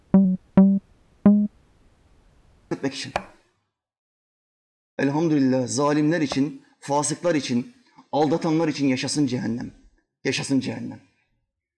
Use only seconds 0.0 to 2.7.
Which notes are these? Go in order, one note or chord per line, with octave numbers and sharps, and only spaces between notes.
G3
F#3
G3
G#3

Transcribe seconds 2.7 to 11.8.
etmek için. Elhamdülillah zalimler için fasıklar için, aldatanlar için yaşasın cehennem. Yaşasın cehennem.